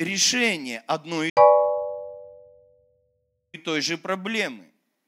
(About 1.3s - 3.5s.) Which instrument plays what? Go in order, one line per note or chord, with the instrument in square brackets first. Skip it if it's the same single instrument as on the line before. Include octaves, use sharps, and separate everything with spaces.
[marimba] B4 D5 G#5 B5 C#6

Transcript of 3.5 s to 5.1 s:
и той же проблемы.